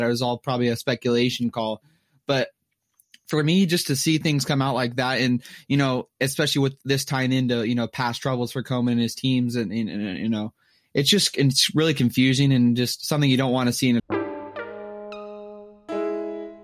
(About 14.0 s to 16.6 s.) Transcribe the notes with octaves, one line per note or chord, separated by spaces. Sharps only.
G#2 D4 E4 G4
G#3 A#4 D5
D#6
G#3 E4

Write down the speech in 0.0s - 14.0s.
It was all probably a speculation call. But for me, just to see things come out like that, and you know, especially with this tying into you know past troubles for Koeman and his teams, and, and, and you know, it's just it's really confusing and just something you don't want to see in a